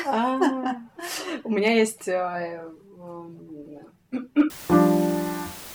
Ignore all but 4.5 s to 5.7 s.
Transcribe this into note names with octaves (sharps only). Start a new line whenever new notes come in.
F3 G3 D4